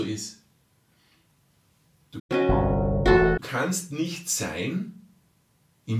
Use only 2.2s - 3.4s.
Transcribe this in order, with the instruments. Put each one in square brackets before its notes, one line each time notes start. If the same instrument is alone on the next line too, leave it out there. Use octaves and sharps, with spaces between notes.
[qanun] F#3 C#4 D#5
[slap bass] G1 C2
[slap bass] E1 A3 [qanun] F#4 A4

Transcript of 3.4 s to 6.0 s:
kannst nicht sein, im